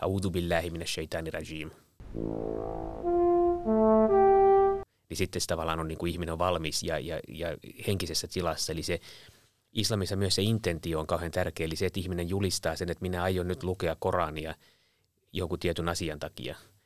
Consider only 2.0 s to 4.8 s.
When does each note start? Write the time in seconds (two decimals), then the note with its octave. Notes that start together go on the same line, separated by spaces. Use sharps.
2.13 A1
3.03 F4
3.66 A3
4.08 G4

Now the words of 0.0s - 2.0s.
Audu billahi minash shaitani rajim.